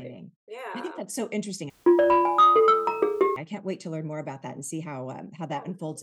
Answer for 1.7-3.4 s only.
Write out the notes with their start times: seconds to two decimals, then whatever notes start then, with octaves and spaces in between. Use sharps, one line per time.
1.86 F4
1.99 D5
2.10 B5
2.25 G#5
2.38 D#6
2.56 A4
2.68 E6
2.87 A#5
3.02 G#4
3.21 G4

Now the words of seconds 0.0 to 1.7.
fascinating. I think that's so interesting.